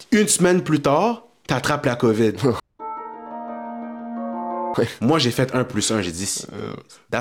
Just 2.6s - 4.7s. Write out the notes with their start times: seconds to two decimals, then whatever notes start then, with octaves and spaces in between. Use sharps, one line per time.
2.79 D#4 A4
2.97 D#4 A#4
3.13 A#3 A#4
3.26 A#3 D5 D#5
3.48 D#4 D5
3.65 A#3
3.82 D#4 G5
3.99 A#3
4.16 D#4 C#5
4.33 F3
4.50 F3 C5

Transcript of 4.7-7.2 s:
Moi, j'ai fait un plus un. J'ai dit,